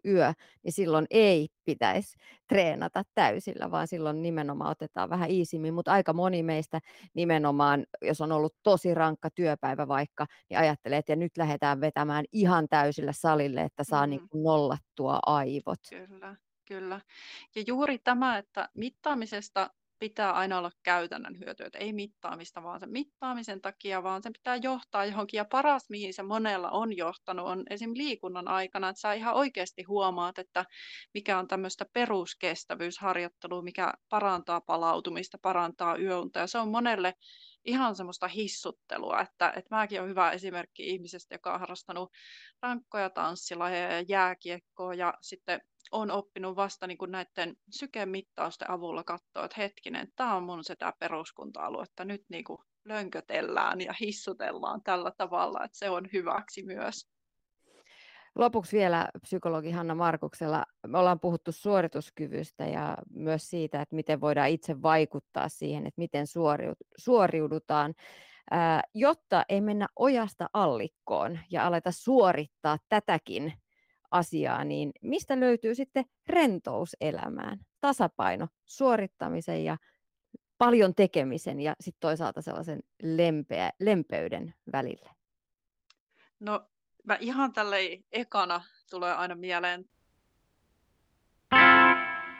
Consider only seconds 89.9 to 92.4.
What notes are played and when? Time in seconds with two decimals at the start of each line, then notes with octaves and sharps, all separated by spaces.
91.53 C4
91.55 A4
91.58 E4
91.61 F4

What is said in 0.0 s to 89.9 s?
yö, niin silloin ei pitäisi treenata täysillä, vaan silloin nimenomaan otetaan vähän iisimmin. Mutta aika moni meistä nimenomaan, jos on ollut tosi rankka työpäivä vaikka, niin ajattelee, että nyt lähdetään vetämään ihan täysillä salille, että saa mm. niinku nollattua aivot. Kyllä. Kyllä. Ja juuri tämä, että mittaamisesta pitää aina olla käytännön hyötyä, että ei mittaamista vaan sen mittaamisen takia, vaan sen pitää johtaa johonkin. Ja paras, mihin se monella on johtanut, on esim. liikunnan aikana, että sä ihan oikeasti huomaat, että mikä on tämmöistä peruskestävyysharjoittelua, mikä parantaa palautumista, parantaa yöunta. Ja se on monelle ihan semmoista hissuttelua, että, että mäkin olen hyvä esimerkki ihmisestä, joka on harrastanut rankkoja tanssilajeja ja jääkiekkoa ja sitten on oppinut vasta niin kuin näiden sykemittausten avulla katsoa, että hetkinen, tämä on mun sitä peruskunta-alue, että nyt niin kuin lönkötellään ja hissutellaan tällä tavalla, että se on hyväksi myös. Lopuksi vielä psykologi Hanna Markuksella. Me ollaan puhuttu suorituskyvystä ja myös siitä, että miten voidaan itse vaikuttaa siihen, että miten suoriudutaan, jotta ei mennä ojasta allikkoon ja aleta suorittaa tätäkin asiaa, niin mistä löytyy sitten rentous elämään, tasapaino suorittamisen ja paljon tekemisen ja sitten toisaalta sellaisen lempeä, lempeyden välille? No mä ihan tälle ekana tulee aina mieleen